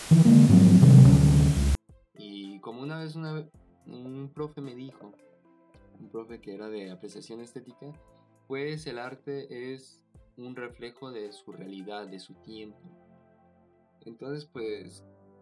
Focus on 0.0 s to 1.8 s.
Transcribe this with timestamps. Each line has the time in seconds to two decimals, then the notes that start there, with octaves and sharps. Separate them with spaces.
0.11 D#3 E3
0.25 D3 G#3 A#3
0.49 G#2 F3 F#3 C4
0.82 C3 D#3 F#3 G3
1.03 D2 G#3 C#4
1.56 C#2